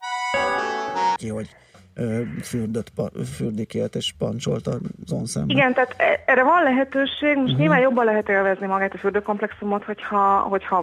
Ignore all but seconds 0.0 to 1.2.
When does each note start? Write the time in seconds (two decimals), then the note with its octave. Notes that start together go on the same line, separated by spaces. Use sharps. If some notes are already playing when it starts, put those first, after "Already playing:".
0.03 F#5 B5
0.34 B3 C#4 G4 C#5
0.57 A3 F#4
0.94 F#3 A#4 A#5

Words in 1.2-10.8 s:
ki hogy fürdött, fürdikért és pancsolt az onszemben. Igen, tehát e- erre van lehetőség, most uh-huh. nyilván jobban lehet élvezni magát a fürdőkomplexumot, hogyha, hogyha